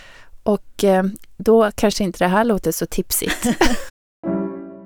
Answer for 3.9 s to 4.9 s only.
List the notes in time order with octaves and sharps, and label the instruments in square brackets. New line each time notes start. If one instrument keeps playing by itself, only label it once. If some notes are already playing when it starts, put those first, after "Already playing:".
[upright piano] G3 C#4 E4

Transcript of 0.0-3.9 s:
Och eh, då kanske inte det här låter så tipsigt.